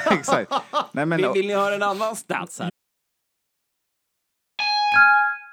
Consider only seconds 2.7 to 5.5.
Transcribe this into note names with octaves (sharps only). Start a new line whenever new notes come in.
G#5
F6 G#6 D#7